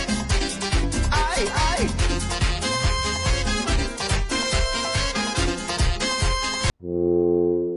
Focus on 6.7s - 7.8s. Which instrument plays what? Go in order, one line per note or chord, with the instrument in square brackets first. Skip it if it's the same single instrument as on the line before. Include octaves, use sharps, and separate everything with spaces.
[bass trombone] F2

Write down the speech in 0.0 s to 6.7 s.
Ay. Ay,